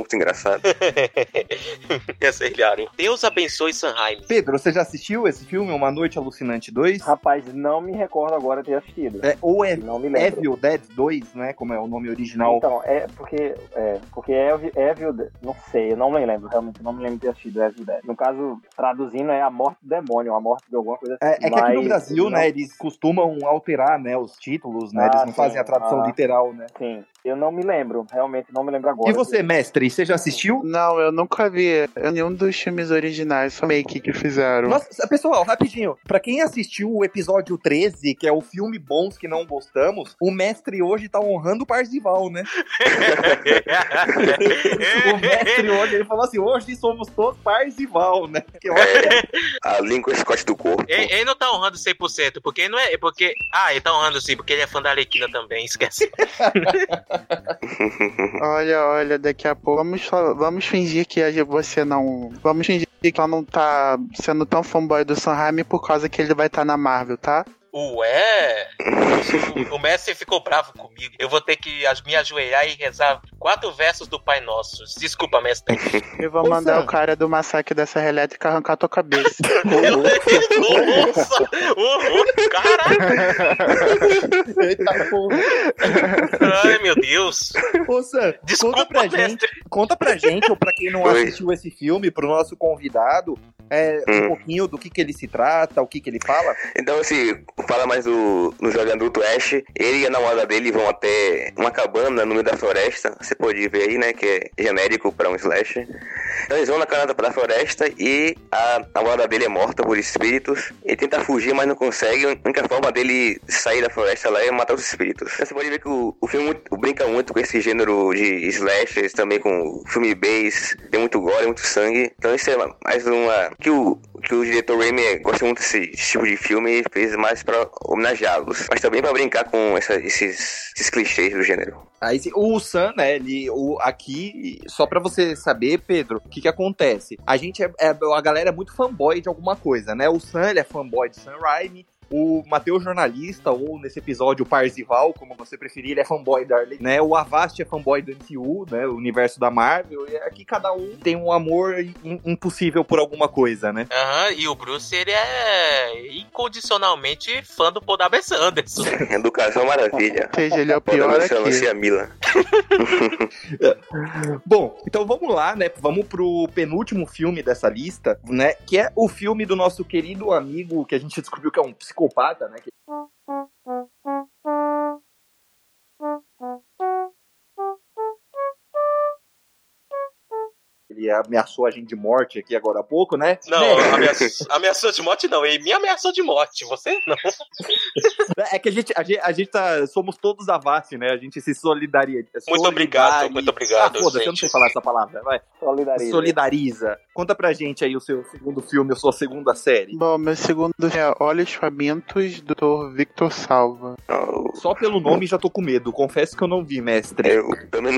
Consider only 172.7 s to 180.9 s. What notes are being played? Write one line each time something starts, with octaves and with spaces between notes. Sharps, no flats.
D4
C#4
B3
C#4
D4
D4
B3
F#4
G4
A4
C#5
D5
C#5
A4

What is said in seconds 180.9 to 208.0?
ele ameaçou a gente de morte aqui agora há pouco, né? Não, né? ameaçou, ameaçou de morte não, ele me ameaçou de morte, você não. É que a gente, a gente, a gente tá, somos todos a né? A gente se solidaria. Muito obrigado, muito obrigado. Ah, foda-se, eu não sei falar essa palavra, vai. Solidariza. Solidariza. Conta pra gente aí o seu segundo filme, a sua segunda série. Bom, meu segundo é Olhos Famintos, do Dr. Victor Salva. Oh. Só pelo nome já tô com medo. Confesso que eu não vi, mestre. Eu também